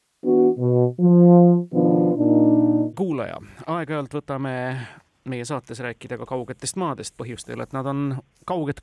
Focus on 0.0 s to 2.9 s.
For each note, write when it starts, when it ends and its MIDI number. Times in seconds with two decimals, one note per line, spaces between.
0.24 0.48 52
0.24 0.48 59
0.24 0.48 62
0.24 0.48 66
0.59 0.84 47
1.00 1.56 53
1.72 2.11 47
1.72 2.11 51
1.72 2.11 53
1.72 2.11 59
1.72 2.11 62
1.72 2.11 65
2.16 2.84 46
2.16 2.84 62
2.16 2.84 63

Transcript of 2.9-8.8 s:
kuulaja, aeg-ajalt võtame meie saates rääkida ka kaugetest maadest põhjustel, et nad on kauged